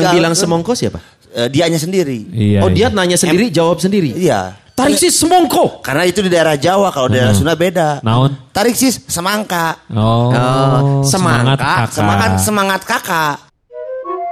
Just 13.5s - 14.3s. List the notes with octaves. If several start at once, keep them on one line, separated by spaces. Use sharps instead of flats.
B4 D#5
C5
F4 F#4 C#6
F5